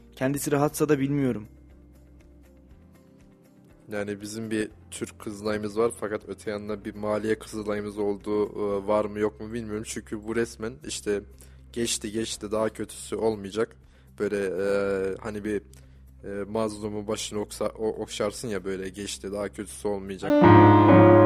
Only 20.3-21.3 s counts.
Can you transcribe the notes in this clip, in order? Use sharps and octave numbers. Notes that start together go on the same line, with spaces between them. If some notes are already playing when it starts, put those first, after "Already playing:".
Already playing: D4
G#2 F3
G#2 F3 C#4